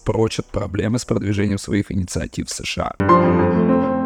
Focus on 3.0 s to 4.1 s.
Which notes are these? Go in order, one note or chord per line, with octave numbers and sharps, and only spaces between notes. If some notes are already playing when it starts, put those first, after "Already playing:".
Already playing: G2
F3 C6
F2
F2
A3
C4
C4